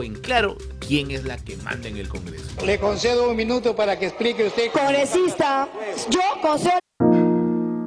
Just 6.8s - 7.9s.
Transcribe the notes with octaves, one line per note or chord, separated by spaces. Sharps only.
F3 A#3 D#4